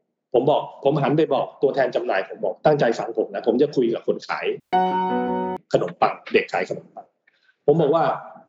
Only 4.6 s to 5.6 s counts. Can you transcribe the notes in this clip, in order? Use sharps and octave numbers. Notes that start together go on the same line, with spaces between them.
F#3 F#5
F#3
B3
F#3